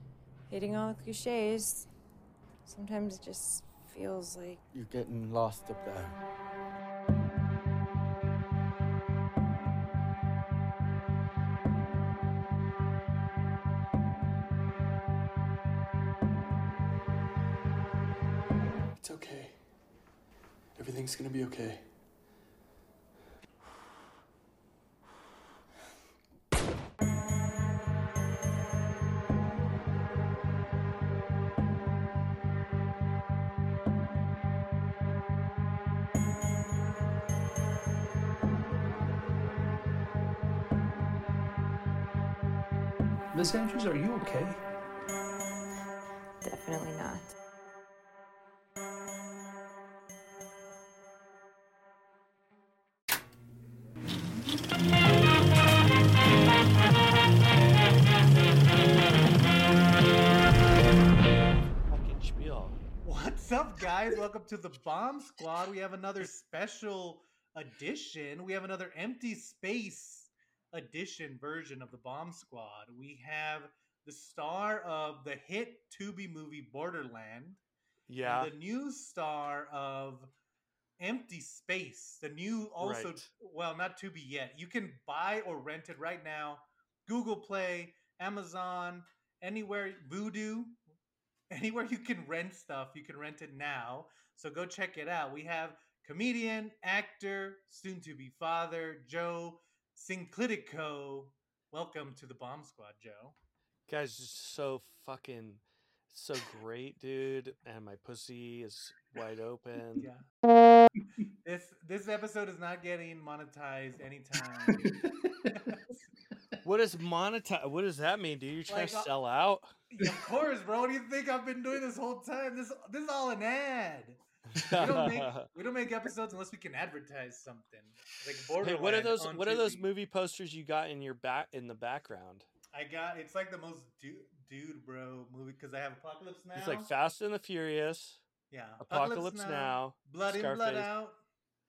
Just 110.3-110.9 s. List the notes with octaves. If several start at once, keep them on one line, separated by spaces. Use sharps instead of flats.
A#3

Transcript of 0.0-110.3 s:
hitting all the cliches. Sometimes it just feels like You're getting lost up there. Everything's gonna be okay. Miss Andrews, are you okay? Welcome to the Bomb Squad. We have another special edition. We have another empty space edition version of the Bomb Squad. We have the star of the hit Tubi movie Borderland, Yeah. and the new star of Empty Space. The new, also, Right. well, not Tubi yet. You can buy or rent it right now. Google Play, Amazon, anywhere, Vudu, anywhere you can rent stuff, you can rent it now. So go check it out. We have comedian, actor, soon to be father, Joe Sinclitico. Welcome to the Bomb Squad, Joe. Guys, just so fucking so great, dude. And my pussy is wide open.